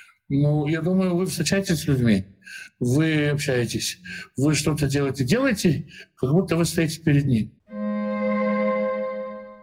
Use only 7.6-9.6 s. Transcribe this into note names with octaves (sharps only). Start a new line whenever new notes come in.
G#3 C5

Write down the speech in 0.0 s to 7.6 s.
Ну, я думаю, вы встречаетесь с людьми, вы общаетесь, вы что-то делаете, делаете, как будто вы стоите перед ним.